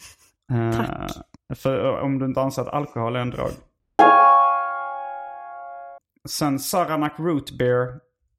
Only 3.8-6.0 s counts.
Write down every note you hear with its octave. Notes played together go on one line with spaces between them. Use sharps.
C#5 F5 G#5